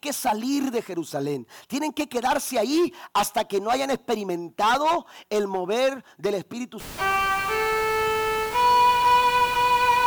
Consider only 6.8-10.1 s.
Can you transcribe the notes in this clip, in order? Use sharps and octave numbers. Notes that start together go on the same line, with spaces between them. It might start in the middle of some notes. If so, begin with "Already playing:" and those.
G4
A4
B4
B4
B4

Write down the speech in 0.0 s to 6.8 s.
que salir de Jerusalén, tienen que quedarse ahí hasta que no hayan experimentado el mover del Espíritu